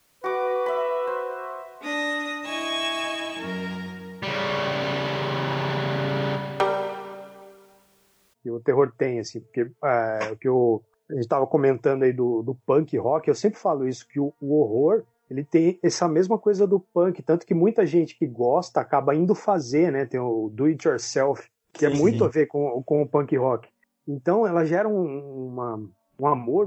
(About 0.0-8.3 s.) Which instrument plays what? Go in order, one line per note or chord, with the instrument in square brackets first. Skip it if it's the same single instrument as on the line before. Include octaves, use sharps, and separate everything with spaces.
[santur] F#4 D6 [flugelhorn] B4
[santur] E5 B5
C5
[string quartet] D4 D#6 A#6
E4 D#5 G#5 C#6 E6
F#2 A#4
[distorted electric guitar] C#3 G3
[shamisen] G3 A#4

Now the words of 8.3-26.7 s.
Que o terror tem, assim. Porque é, o que o, a gente estava comentando aí do, do punk rock, eu sempre falo isso, que o, o horror ele tem essa mesma coisa do punk, tanto que muita gente que gosta acaba indo fazer, né? Tem o do it yourself, que é Sim, muito sim. a ver com, com o punk rock. Então ela gera um, uma, um amor